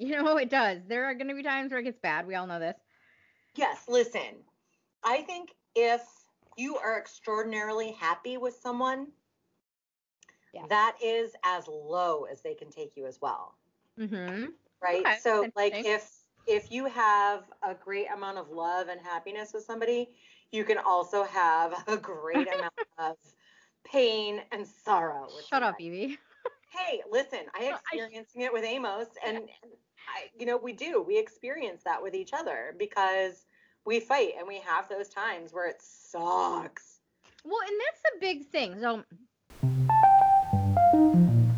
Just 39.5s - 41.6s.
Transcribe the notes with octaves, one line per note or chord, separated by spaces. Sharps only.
C3
A5
G5
G5
G2
F5
D#4
F3
A#2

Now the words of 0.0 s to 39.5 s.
You know, it does. There are going to be times where it gets bad. We all know this. Yes, listen, I think if you are extraordinarily happy with someone, Yeah. that is as low as they can take you as well. Mm-hmm. right Okay, so like if if you have a great amount of love and happiness with somebody you can also have a great amount of pain and sorrow Shut up. Evie. hey listen i experiencing it with amos and, and I, you know we do we experience that with each other because we fight and we have those times where it sucks Well, and that's the big thing. So